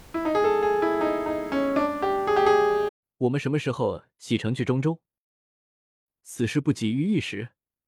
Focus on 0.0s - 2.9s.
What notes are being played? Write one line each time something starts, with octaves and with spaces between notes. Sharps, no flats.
E4
D#4
G#4
A4
G#4
E4
D#4
D#4
C#4
D4
G4
G#4
G4
G#4